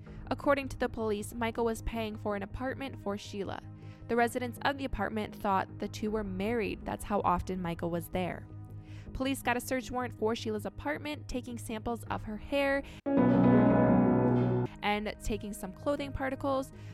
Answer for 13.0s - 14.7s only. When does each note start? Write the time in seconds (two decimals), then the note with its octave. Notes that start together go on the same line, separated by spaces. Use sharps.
13.06 C#4
13.17 B1 B3
13.30 C#4
13.35 B1
13.43 B3
13.53 G#3 C#4
13.70 B1 B3
13.88 B1
14.06 B2
14.24 B2
14.41 F#3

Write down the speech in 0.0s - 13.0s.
According to the police, Michael was paying for an apartment for Sheila. The residents of the apartment thought the two were married, that's how often Michael was there. Police got a search warrant for Sheila's apartment, taking samples of her hair